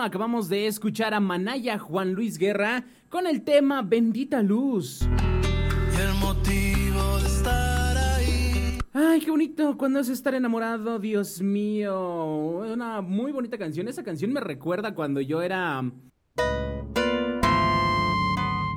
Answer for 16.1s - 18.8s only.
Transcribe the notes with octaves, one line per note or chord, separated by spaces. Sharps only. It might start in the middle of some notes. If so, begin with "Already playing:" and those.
C#2 A2 B4 D#5
A#3 B3 F4 B4 D5
G#1 D2 G#2 E3 F3 C6
D3 F#3
B3 C6